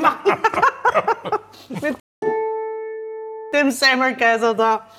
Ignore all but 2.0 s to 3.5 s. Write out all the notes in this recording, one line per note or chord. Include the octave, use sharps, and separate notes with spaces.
A4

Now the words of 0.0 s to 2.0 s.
mehr. Mit